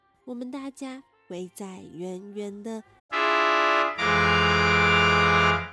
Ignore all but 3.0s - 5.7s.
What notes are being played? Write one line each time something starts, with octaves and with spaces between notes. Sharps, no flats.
D4 E4 F4 G#4 E5
F2 E3 G#3 F5 A#5 D6